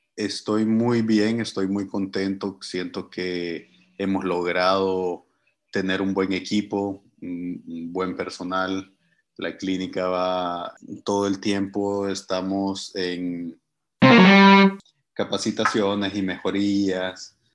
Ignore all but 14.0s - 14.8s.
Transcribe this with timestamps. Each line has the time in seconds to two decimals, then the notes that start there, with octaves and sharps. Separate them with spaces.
14.03 C3
14.11 A#3
14.18 F#3
14.25 G3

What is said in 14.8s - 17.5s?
capacitaciones y mejorías.